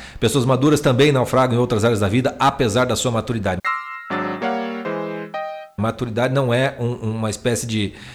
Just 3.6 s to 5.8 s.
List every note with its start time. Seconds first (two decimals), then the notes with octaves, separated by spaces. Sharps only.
3.65 C6 D6 E6 F6 A#6 C7
4.10 G#1 G#2 F#3 D4 D5 A6
4.41 G3 A#3 C#5 F5 F#5
4.85 E3 G#3 C5
5.34 D#5 G5